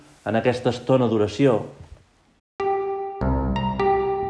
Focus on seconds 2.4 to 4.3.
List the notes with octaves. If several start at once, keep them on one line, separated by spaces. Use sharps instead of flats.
G4
C2
A#5
G4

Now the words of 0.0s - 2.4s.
en aquesta estona d'oració,